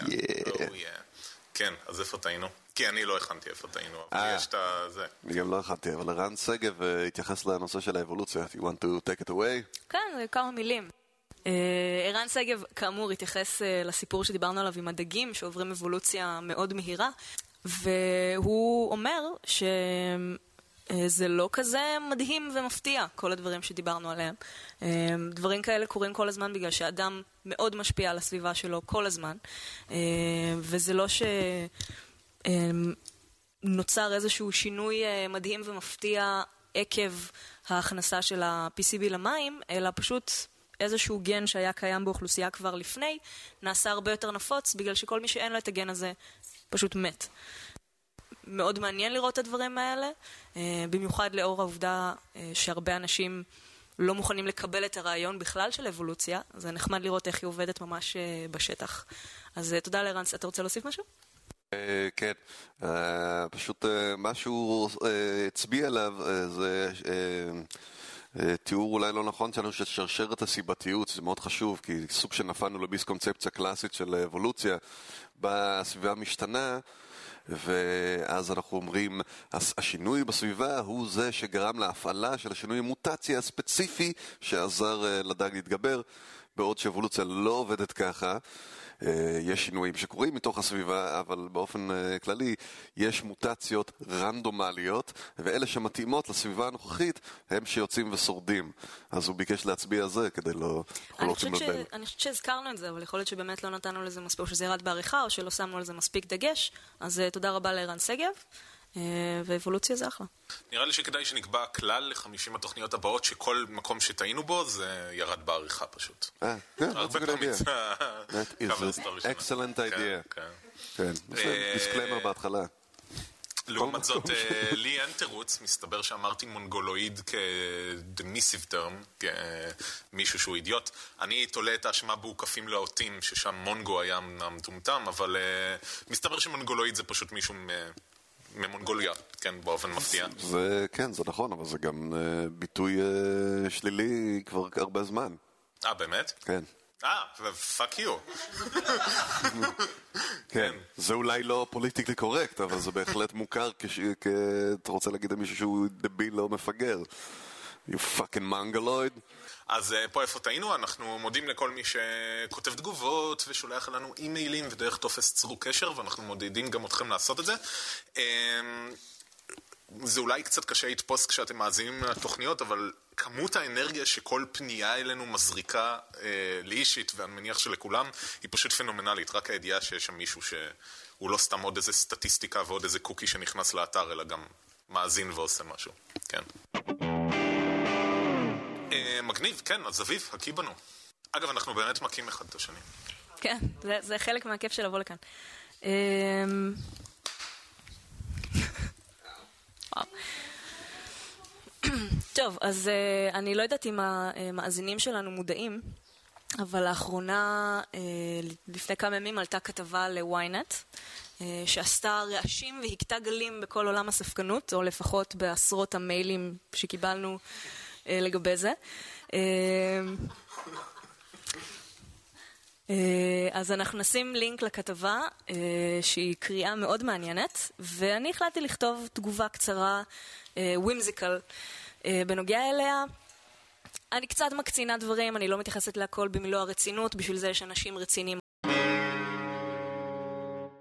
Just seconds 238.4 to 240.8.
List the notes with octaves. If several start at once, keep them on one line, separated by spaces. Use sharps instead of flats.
G2 C#3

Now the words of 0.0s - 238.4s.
yeah. Oh, yeah. כן, אז איפה טעינו? כי אני לא הכנתי איפה טעינו, אבל אה. יש את ה... זה. אני גם לא הכנתי, אבל ערן שגב אה, התייחס לנושא של האבולוציה. You want to take it away? כן, כמה מילים. אה, ערן שגב, כאמור, התייחס אה, לסיפור שדיברנו עליו עם הדגים, שעוברים אבולוציה מאוד מהירה, והוא אומר שזה לא כזה מדהים ומפתיע, כל הדברים שדיברנו עליהם. אה, דברים כאלה קורים כל הזמן בגלל שאדם מאוד משפיע על הסביבה שלו כל הזמן, אה, וזה לא ש... אה, נוצר איזשהו שינוי אה, מדהים ומפתיע עקב ההכנסה של ה-PCB למים, אלא פשוט איזשהו גן שהיה קיים באוכלוסייה כבר לפני, נעשה הרבה יותר נפוץ, בגלל שכל מי שאין לו את הגן הזה פשוט מת. מאוד מעניין לראות את הדברים האלה, אה, במיוחד לאור העובדה אה, שהרבה אנשים לא מוכנים לקבל את הרעיון בכלל של אבולוציה, זה נחמד לראות איך היא עובדת ממש בשטח. אז תודה לרן, אתה רוצה להוסיף משהו? אה, כן, אה, פשוט אה, מה שהוא הצביע עליו זה תיאור אולי לא נכון שלנו של שרשרת הסיבתיות, זה מאוד חשוב, כי סוג שנפלנו לביסקונספציה קלאסית של אבולוציה, בסביבה משתנה. ואז אנחנו אומרים, השינוי בסביבה הוא זה שגרם להפעלה של השינוי המוטציה הספציפי שעזר לדג להתגבר, בעוד שאבולוציה לא עובדת ככה. אה, יש שינויים שקורים מתוך הסביבה, אבל באופן אה, כללי יש מוטציות רנדומליות, ואלה שמתאימות לסביבה הנוכחית הם שיוצאים ושורדים. אז הוא ביקש להצביע על זה כדי לא... אנחנו לא אני רוצים חושבת, ש... אני חושבת שהזכרנו את זה, אבל יכול להיות שבאמת לא נתנו לזה מספיק, או שזה ירד בעריכה, או שלא שמנו על זה מספיק דגש. אז uh, תודה רבה לערן שגב, ואבולוציה זה אחלה. נראה לי שכדאי שנקבע כלל ל-50 התוכניות הבאות, שכל מקום שטעינו בו זה ירד בעריכה פשוט. אה, כן, הרבה פעמים. זה That is ה-cover an story שלנו. excellent כן, idea. כן. כן, אה, דיסקלמר בהתחלה. לעומת זאת, אה, לי אין תירוץ, מסתבר שאמרתי מונגולואיד כ-demissive term, כמישהו שהוא אידיוט. אני תולה את האשמה באוכפים לאותים, ששם מונגו היה המטומטם, אבל אה, מסתבר שמונגולואיד זה פשוט מישהו ממונגוליה, כן, באופן מפתיע. זה, כן, זה נכון, אבל זה גם אה, ביטוי אה, שלילי כבר הרבה זמן. אה, באמת? כן. אה, fuck you. כן. זה אולי לא politically correct, אבל זה בהחלט מוכר כש... כ... אתה רוצה להגיד למישהו שהוא דביל או מפגר. You fucking mongoloid. אז אה, פה איפה טעינו, אנחנו מודים לכל מי שכותב תגובות ושולח לנו אימיילים ודרך טופס צרו קשר, ואנחנו מעודדים גם אתכם לעשות את זה. אמ, זה אולי קצת קשה לתפוס כשאתם מאזינים לתוכניות, אבל כמות האנרגיה שכל פנייה אלינו מזריקה אה, לי אישית, ואני מניח שלכולם, היא פשוט פנומנלית. רק הידיעה שיש שם מישהו שהוא לא סתם עוד איזה סטטיסטיקה ועוד איזה קוקי שנכנס לאתר, אלא גם מאזין ועושה משהו. כן. אה, מגניב, כן, אז אביב, הקיא בנו. אגב, אנחנו באמת מכים אחד את השני. כן, זה, זה חלק מהכיף של לבוא לכאן. וואו. טוב, אז uh, אני לא יודעת אם המאזינים שלנו מודעים, אבל לאחרונה, לפני כמה ימים עלתה כתבה ל-ynet, שעשתה רעשים והכתה גלים בכל עולם הספקנות, או לפחות בעשרות המיילים שקיבלנו לגבי זה. Uh, אז אנחנו נשים לינק לכתבה שהיא קריאה מאוד מעניינת ואני החלטתי לכתוב תגובה קצרה, ווימזיקל, בנוגע אליה. אני קצת מקצינה דברים, אני לא מתייחסת להכל במלוא הרצינות, בשביל זה יש אנשים רציניים